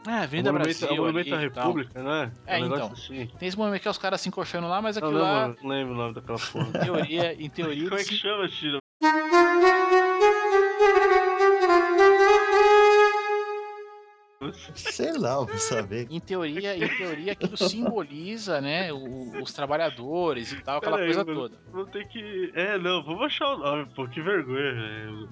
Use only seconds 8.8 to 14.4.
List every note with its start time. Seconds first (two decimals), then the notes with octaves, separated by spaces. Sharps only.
9.02 D#4
9.31 F4
9.61 F#4
9.90 F#4
10.20 G#4
10.49 G4
10.79 G#4
10.86 G4
10.94 F#4
11.00 G4
11.09 F#4
11.38 G4
11.60 F#4
11.68 F4
11.97 G4
12.18 G4
12.27 G#4
12.51 G4
12.57 G#4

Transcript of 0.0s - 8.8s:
É, o monumento, Brasil. é o monumento ali da. República, não é? É, um negócio então. assim. Tem esse momento que é os caras se encoxando lá, mas Não, aquilo não, lá, mano, não lembro o nome daquela porra. em teoria, em teoria, Como é que chama, Tira?